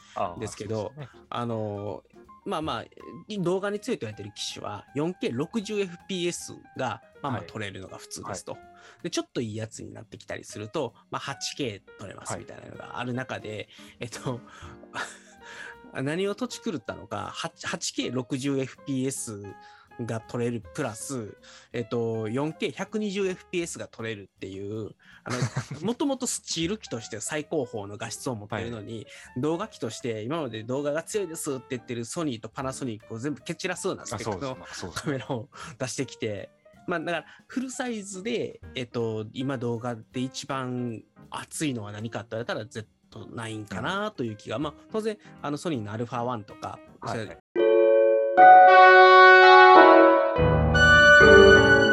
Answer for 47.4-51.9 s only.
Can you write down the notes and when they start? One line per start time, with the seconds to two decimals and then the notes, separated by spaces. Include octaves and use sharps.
47.56 F4 A4 C#5
48.37 C#5 D#5 F#5 B6
48.69 F#4
49.43 G#5 E6 B6
49.75 E4 A#4 C#5 D#5
50.36 A1 D#2 B4
50.74 D5 F#6
51.20 C#2 G2 G4 A4
51.55 A2 C#4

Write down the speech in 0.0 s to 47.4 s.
あーですけどそうですねあのまあまあ、動画に強いと言われてる機種は 4K60fps がまあまあはい撮れるのが普通ですと、で。ちょっといいやつになってきたりすると、まあ、8K 撮れますみたいなのがある中で、えっと、何を土地狂ったのか、8 8K60fps が撮れるプラス、えっと、4K120fps が撮れるっていう、あの、 もともとスチール機として最高峰の画質を持ってるのに、動画機として今まで動画が強いですって言ってるソニーとパナソニックを全部蹴散らすようなスペックのカメラを出してきて、まあだからフルサイズで、えっと、今動画で一番熱いのは何かって言われたら Z9 かなという気が、まあ当然あのソニーの α1 とか、はいはい。